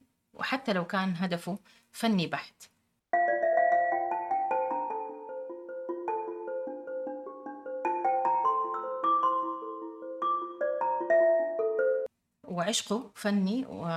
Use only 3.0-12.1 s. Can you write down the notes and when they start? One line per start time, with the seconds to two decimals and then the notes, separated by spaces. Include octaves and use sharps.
3.13 F4 F5
3.28 F4 D5
3.43 E5
3.53 C5 F5
3.72 C5 F5
3.92 F4 G5
4.11 F4 A5
4.31 D4 G5
4.51 C5 A5
4.71 D4 A#5
4.90 A4 A5
5.09 D4
5.29 C5
5.49 F4
5.69 C5
5.89 F4
6.08 A4 A5
6.28 F4
6.48 C5
6.67 D4
6.87 C5
7.07 D4
7.26 G4
7.46 D4
7.66 C5
7.85 F4 A5
8.05 C5 G5
8.25 F4 A#5
8.44 A4 C6
8.64 F4
8.74 E6
8.84 C5
9.03 E4 D6
9.23 C5 C6
9.43 E4
9.62 A4
9.82 E4
10.02 C5
10.22 F4 D6
10.42 F4
10.61 C5 D5
10.81 C5 A#5
11.00 F4
11.10 E5
11.21 F4
11.40 D4
11.59 A4
11.79 C5